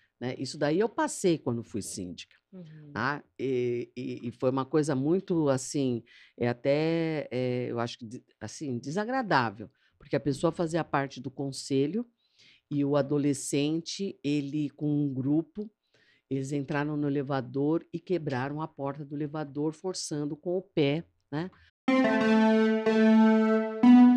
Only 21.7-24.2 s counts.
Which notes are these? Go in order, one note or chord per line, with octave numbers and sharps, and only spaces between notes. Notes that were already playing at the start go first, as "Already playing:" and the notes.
C4
A3
A3
A3
B3